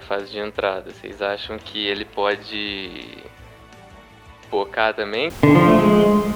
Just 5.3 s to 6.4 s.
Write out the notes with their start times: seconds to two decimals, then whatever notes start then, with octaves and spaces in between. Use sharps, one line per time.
5.43 D3
5.55 F3
5.67 A3
5.79 G#3